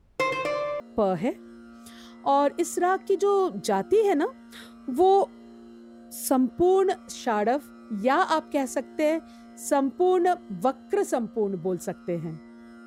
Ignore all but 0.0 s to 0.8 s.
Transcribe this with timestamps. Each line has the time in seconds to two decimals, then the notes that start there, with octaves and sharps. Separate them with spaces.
0.20 C5
0.32 C5
0.45 D5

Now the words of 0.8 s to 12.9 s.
प है। और इस राग की जो जाति है ना वो संपूर्ण शाड़व या आप कह सकते हैं संपूर्ण वक्र संपूर्ण बोल सकते हैं।